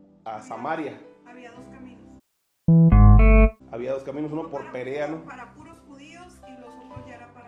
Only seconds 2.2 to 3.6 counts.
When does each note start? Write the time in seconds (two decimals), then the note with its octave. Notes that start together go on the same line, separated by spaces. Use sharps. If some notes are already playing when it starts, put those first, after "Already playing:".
2.68 E3
2.92 G1 G#2
3.19 A3